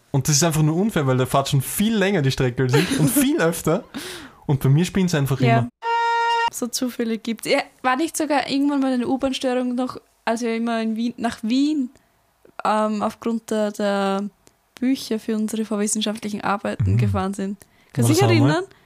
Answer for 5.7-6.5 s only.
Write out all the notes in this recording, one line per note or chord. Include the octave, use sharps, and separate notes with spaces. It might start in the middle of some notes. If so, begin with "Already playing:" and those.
A#4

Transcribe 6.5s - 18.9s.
so Zufälle gibt es. Ja, war nicht sogar irgendwann mal eine U-Bahn-Störung noch, als wir immer in Wien, nach Wien ähm, aufgrund der, der Bücher für unsere vorwissenschaftlichen Arbeiten Mhm. gefahren sind? Kannst du dich erinnern?